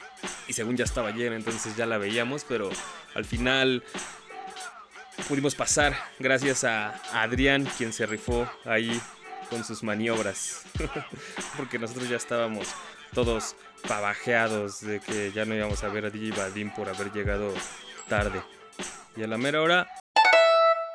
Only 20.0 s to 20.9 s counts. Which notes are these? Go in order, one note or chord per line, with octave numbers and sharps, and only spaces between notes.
A5
F#5
E5